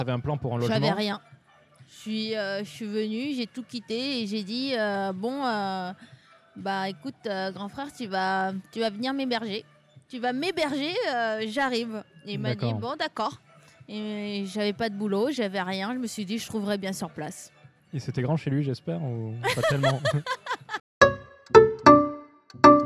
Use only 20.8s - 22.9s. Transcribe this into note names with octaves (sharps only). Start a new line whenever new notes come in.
C#5
A4
D4
D4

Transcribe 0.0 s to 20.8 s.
tu avais un plan pour un logement? J'avais rien. Je suis, euh, je suis venue, j'ai tout quitté et j'ai dit euh, bon, euh, bah écoute, euh, grand frère, tu vas, tu vas venir m'héberger. Tu vas m'héberger, euh, j'arrive. Et il m'a dit D'accord. bon, d'accord. Et j'avais pas de boulot, j'avais rien. Je me suis dit je trouverais bien sur place. Et c'était grand chez lui, j'espère Ou pas tellement?